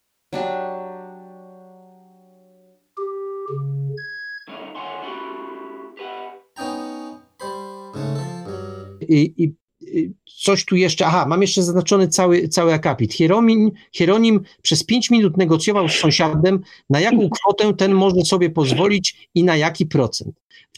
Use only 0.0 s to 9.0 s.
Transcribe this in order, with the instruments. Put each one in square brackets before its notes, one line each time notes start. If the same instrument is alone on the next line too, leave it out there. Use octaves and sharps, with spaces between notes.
[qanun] F#3 D4 G4
[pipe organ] G4
C#3
G#6
[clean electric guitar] D3 D#3 G3 C#4 D#4
D3 D#3 C#5 F#5 G#5 C6
C#4 E4 F#4 G4 B5 C6
G4 B4 F#5
[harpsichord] B3 C#4 D#4 G5 A#5
G3 C5 B5
G#2 C#3 A3
F3 A4
G2 F#3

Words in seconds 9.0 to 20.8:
i, i coś tu jeszcze, aha, mam jeszcze zaznaczony cały, cały akapit. Hieronim, Hieronim przez pięć minut negocjował z sąsiadem, na jaką kwotę ten może sobie pozwolić i na jaki procent. W